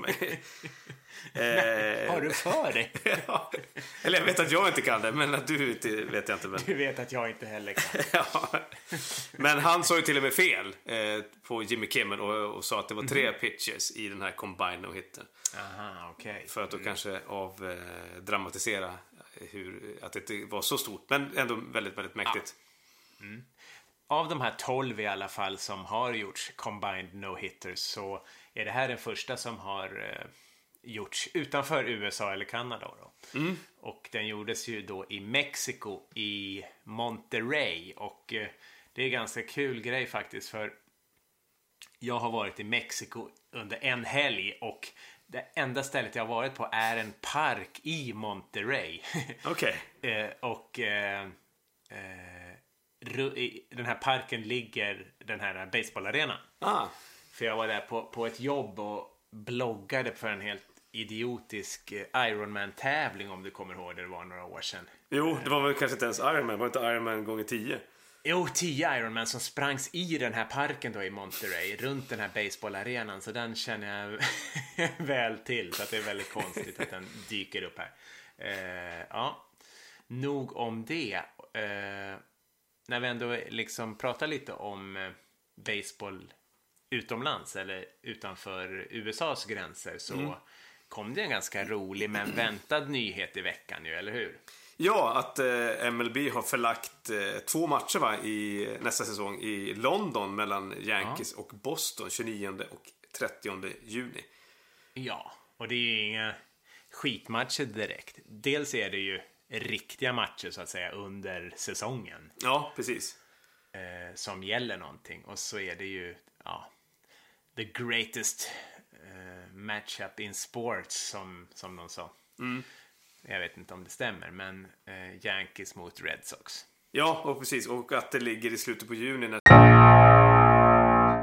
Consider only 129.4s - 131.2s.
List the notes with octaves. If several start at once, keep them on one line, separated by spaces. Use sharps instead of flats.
A#1 A#6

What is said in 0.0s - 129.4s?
mig. eh, Har du för dig? ja. Eller jag vet att jag inte kan det, men att du inte vet jag inte. Men, Du vet att jag inte heller kan. ja. men han sa ju till och med fel eh, på Jimmy Kimmel och, och sa att det var tre pitches i den här combine och hitten. Aha, okej. För att då kanske avdramatisera hur, att det inte var så stort. Men ändå väldigt, väldigt mäktigt. av de här 12 i alla fall som har gjorts combined no-hitters så är det här den första som har eh, gjorts utanför USA eller Kanada. Då. Mm. Och den gjordes ju då i Mexiko i Monterrey och eh, det är ganska kul grej faktiskt för jag har varit i Mexiko under en helg och det enda stället jag har varit på är en park i Monterrey. Okej. Eh, och eh, eh, den här parken ligger den här baseballarenan. Ah, För jag var där på, på ett jobb och bloggade för en helt idiotisk eh, Ironman-tävling om du kommer ihåg det, det var några år sedan. jo, det var väl kanske inte ens Ironman. Var det inte Ironman gånger 10? Jo, tio Ironman som sprangs i den här parken då i Monterey, runt den här baseballarenan. Så den känner jag väl till. Så att det är väldigt konstigt att den dyker upp här. Eh, ja, nog om det. Eh, när vi ändå liksom pratar lite om eh, baseball utomlands eller utanför USAs gränser så kom det en ganska rolig men väntad nyhet i veckan ju, eller hur? Ja, att eh, MLB har förlagt eh, två matcher va, i nästa säsong i London mellan Yankees och Boston 29 och 30 juni. Ja, och det är ju inga skitmatcher direkt. Dels är det ju riktiga matcher så att säga under säsongen Ja, precis. eh, som gäller någonting. Och så är det ju, ja, the greatest matchup in sports som, som de sa. Jag vet inte om det stämmer, men eh, Yankees mot Red Sox. Ja, och precis. Och att det ligger i slutet på juni när